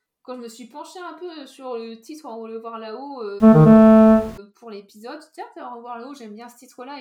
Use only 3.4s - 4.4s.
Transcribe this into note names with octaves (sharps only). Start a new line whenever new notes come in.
A3
D#3
A3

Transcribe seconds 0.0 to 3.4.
quand je me suis penchée un peu sur le titre En revoir là-haut